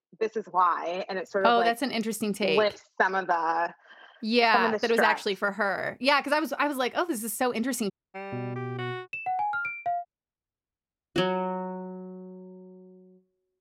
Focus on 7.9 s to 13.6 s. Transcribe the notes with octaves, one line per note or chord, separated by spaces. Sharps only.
G3
B2
G4
F#4
E7
F#5
G#5
F6
D7
F5
F#3 F#4